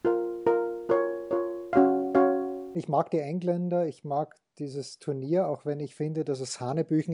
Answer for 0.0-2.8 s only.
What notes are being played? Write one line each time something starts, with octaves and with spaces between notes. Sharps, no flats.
F4 A#4 F5
F4 A#4 F5
F4 A#4 C#5
F4 A#4 C#5
C#4 F#4 C#5 F5
C#4 F#4 C#5 F5